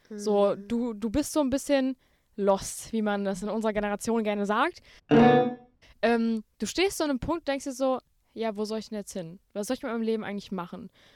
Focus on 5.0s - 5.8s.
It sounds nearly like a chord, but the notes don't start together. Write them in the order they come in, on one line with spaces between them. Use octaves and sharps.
D3 A#3 A#2 B3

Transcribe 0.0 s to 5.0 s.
So, du, du bist so ein bisschen lost, wie man das in unserer Generation gerne sagt.